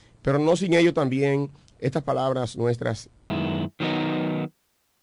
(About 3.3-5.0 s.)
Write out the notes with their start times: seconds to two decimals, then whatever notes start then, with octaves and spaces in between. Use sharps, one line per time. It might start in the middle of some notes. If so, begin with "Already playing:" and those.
Already playing: F#2 D#3 G#3 B3 E4
3.80 D#3 F#3 B3 D#4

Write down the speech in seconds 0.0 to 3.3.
pero no sin ello también estas palabras nuestras